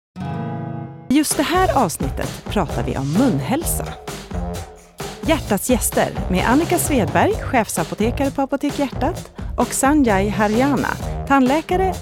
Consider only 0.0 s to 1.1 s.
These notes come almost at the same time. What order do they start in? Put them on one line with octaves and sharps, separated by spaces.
F#3 C#3 E3 A2 A#3